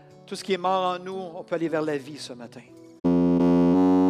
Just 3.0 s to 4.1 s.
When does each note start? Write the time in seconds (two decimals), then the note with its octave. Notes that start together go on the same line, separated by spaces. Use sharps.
3.04 F2
3.39 F2
3.74 F#2